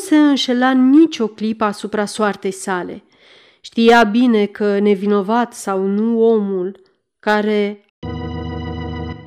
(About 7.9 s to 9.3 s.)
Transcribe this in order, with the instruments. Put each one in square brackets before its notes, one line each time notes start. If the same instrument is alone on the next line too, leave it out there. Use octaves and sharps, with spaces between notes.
[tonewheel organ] E2 A2 D#3 B3 B5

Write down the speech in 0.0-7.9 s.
se înșela nicio clipă asupra soartei sale. Știa bine că nevinovat sau nu omul, care